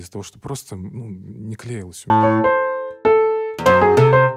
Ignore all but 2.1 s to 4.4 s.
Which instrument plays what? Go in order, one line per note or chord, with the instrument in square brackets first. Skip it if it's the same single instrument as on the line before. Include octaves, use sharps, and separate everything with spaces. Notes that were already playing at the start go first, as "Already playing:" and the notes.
Already playing: [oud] A2
[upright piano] C#5
C5
A4
[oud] E2
[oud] F#2 [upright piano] C5
[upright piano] G#4
[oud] C3 [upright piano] A4
[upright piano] C5